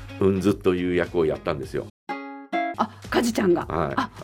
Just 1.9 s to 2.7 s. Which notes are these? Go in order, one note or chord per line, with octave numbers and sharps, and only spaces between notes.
C#4 G#4
C#4 E4 F5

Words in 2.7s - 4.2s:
あ、カジちゃんが。はい。